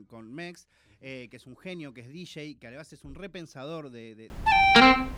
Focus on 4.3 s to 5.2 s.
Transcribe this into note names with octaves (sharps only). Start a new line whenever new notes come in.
A5
G5
A#3
C4